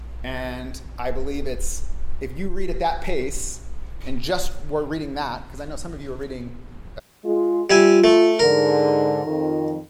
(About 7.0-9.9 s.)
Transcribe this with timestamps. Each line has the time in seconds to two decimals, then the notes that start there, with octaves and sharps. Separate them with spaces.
7.24 G#3 F4
7.70 G3 F4 E5 G#5
8.04 A3
8.39 G#2 D3 A#4
9.24 F2 D#3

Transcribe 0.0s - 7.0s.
And I believe it's, if you read at that pace and just were reading that, because I know some of you are reading uh,